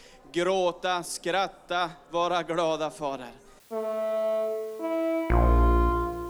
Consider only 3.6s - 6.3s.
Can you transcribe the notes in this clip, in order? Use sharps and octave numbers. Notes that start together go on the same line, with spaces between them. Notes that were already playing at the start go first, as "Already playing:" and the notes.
A3
E4
A#1 F4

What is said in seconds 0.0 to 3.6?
gråta, skratta, vara glada Fader.